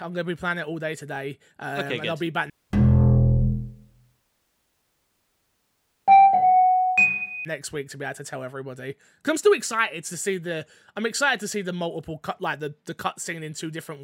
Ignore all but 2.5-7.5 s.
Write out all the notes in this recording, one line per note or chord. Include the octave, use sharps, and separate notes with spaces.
E1
G5
F#5
D#7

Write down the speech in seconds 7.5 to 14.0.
next week to be able to tell everybody. Because I'm still excited to see the. I'm excited to see the multiple cut, like the the cut scene in two different